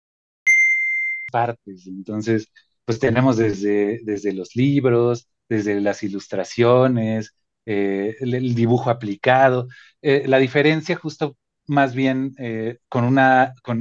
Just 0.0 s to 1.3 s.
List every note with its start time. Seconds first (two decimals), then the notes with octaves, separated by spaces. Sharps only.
0.47 C7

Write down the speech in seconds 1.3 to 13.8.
partes. Entonces, pues tenemos desde, desde los libros, desde las ilustraciones, eh, el, dibujo aplicado. Eh, la diferencia justo más bien eh, con, una, con